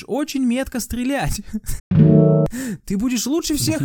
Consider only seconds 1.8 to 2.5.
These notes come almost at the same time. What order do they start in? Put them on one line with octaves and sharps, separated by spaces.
F#3 D#3 A3